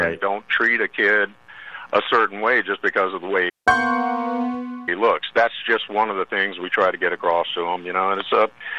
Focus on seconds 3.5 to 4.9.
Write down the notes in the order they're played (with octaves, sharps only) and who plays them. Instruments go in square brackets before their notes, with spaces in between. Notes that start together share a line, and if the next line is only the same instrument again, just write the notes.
[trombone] A#3 [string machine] B3 [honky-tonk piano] F#5 C6 C#6 [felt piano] G6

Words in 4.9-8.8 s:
he looks. That's just one of the things we try to get across to them, you know, and it's uh